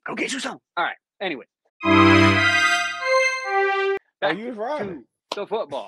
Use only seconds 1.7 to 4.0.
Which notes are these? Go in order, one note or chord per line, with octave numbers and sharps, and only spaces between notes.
G2 E4 C6 D#6
F5 D#6 G6 B6
C5 C7
G4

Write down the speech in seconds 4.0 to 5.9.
Oh, Back you right. to the football.